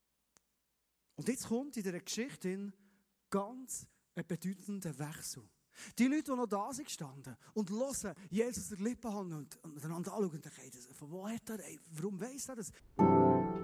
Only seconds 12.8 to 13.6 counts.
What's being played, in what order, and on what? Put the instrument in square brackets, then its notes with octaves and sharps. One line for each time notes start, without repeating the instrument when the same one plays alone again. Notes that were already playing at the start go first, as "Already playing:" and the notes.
[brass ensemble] G2 C3 [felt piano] E3 F#3 G3 [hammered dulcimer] A4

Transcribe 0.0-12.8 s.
Und jetzt kommt in dieser Geschichte ganz ein bedeutender Wechsel. Die Leute, die noch da sind gestanden und hören, Jesus der Lippen haben und, und anschauen und denken, von wo hat er, ey, warum weiss er das?